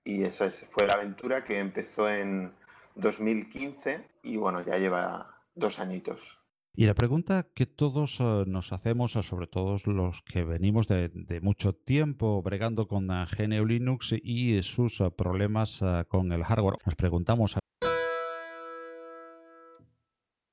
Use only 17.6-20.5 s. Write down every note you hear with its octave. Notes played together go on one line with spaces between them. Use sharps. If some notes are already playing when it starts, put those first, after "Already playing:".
E4 B4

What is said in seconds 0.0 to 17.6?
Y esa fue la aventura que empezó en 2015 y bueno, ya lleva dos añitos. Y la pregunta que todos eh, nos hacemos, eh, sobre todo los que venimos de, mucho tiempo bregando con eh, GNU Linux y sus problemas con el hardware, nos preguntamos,